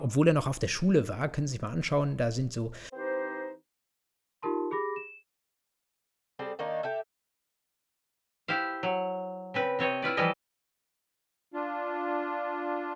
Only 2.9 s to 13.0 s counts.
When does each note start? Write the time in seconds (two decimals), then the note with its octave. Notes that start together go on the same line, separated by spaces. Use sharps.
2.93 E3 C4 D#4 G4 C5
4.42 D#4 F4 G4 A#4 A5 C6
4.71 G4 G#4 B5 D6 A#6
4.96 E7
6.39 G3 C4 G#4 A4
6.59 D#3 A#3 D4 D#4
6.83 G4 A4 E5
8.48 E4 G4 C5 F5
8.83 F#3
9.54 C#3 C4 B4
9.79 C3 C4 C#5 D#5
10.02 E4 F4 B4 D5
10.17 E3 F3 G3 E4 D#5 A5
11.54 D4 F4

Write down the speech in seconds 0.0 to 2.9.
obwohl er noch auf der Schule war. Können Sie sich mal anschauen, da sind so